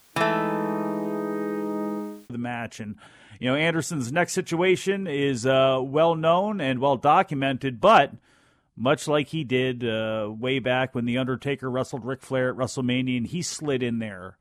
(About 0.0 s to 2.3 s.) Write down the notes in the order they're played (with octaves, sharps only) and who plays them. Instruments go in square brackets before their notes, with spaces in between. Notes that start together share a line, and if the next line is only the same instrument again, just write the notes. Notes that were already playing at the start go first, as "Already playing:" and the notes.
[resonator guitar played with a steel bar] E3 A3 [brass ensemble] G#3 D#4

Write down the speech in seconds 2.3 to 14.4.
the match, and you know Anderson's next situation is uh, well known and well documented, but much like he did uh, way back when the Undertaker wrestled Ric Flair at WrestleMania, and he slid in there